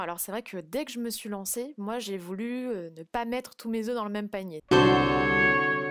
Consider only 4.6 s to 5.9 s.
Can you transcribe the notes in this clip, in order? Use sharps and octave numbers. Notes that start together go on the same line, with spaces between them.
C2 D3 F#4 A4 C5 C#5 G6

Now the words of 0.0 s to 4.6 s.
Alors c'est vrai que dès que je me suis lancée, moi j'ai voulu euh, ne pas mettre tous mes œufs dans le même panier.